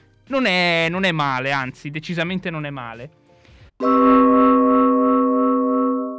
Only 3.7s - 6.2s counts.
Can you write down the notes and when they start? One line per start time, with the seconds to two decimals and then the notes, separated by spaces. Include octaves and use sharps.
3.80 C4 G4 B4 D#5 C#6 E6